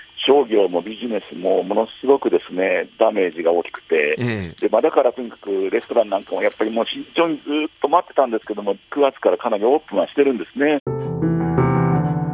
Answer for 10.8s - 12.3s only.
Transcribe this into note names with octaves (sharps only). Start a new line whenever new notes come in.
C3 A4
E2
E3
E2
C3
E2
D3